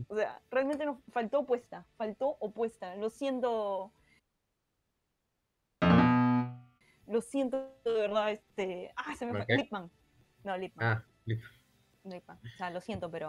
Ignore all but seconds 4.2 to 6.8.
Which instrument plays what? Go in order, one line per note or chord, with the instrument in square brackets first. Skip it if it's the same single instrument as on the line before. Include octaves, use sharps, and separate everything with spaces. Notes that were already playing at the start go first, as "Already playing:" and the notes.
[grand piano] F2
A#2
B2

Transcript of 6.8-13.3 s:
lo siento de verdad, este. Ah, se me fue. Lipman. No, Lipman. Ah, Lipman. O sea, lo siento, pero.